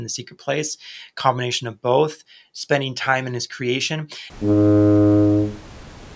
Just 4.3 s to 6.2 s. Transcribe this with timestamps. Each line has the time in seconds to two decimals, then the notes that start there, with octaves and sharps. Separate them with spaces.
4.42 G#2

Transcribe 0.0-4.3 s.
in the secret place, combination of both, spending time in his creation.